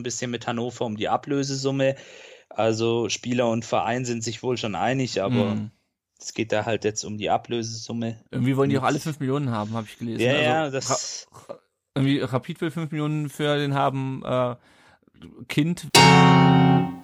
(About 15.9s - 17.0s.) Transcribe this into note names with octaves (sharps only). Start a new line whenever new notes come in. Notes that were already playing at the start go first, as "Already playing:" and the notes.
F2 C#3 C4 F#4 A#5